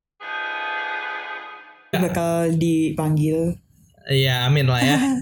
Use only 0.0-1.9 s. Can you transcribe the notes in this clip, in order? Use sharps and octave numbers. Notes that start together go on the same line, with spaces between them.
D3 F3 B3 D#4 G#4 B4